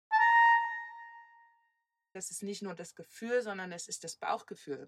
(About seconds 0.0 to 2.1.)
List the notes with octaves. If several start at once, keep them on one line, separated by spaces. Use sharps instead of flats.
A5
A#5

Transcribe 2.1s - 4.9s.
das ist nicht nur das Gefühl, sondern es ist das Bauchgefühl,